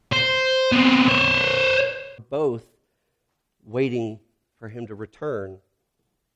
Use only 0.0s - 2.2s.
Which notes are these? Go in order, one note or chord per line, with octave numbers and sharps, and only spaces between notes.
C5
B3 C4
C5 C#5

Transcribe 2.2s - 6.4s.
both waiting for him to return.